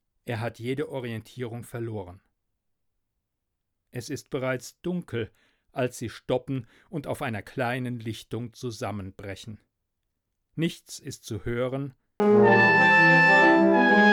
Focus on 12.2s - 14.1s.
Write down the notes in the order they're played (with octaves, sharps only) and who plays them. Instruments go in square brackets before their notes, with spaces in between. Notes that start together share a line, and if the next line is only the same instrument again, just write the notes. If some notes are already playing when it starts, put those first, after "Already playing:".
Already playing: [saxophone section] G#3
A#2
[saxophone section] G3 [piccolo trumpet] A5
[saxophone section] E3
C4
E3
C4
G3
E4
G3
[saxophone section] B3 [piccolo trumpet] G#5
[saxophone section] G#3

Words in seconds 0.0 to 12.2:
Er hat jede Orientierung verloren. Es ist bereits dunkel, als sie stoppen und auf einer kleinen Lichtung zusammenbrechen. Nichts ist zu hören,